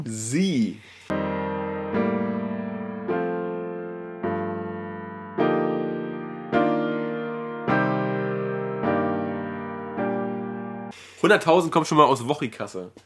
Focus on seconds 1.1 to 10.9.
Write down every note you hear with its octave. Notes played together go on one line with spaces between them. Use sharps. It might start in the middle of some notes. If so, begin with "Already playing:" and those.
Already playing: F2 D#3 G3 C4 D#4
A2 G3 A#3
F3 A3 C4 F4
G2 F3 A3
D3 F3 A#3 D#4 G4
D#3 A#3 D4 F4
C3 D#3 G3 C4 G4
G2 D#3 A#3 D4 G4
A#2 G3 A#3 D4 G4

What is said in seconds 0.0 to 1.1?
Easy.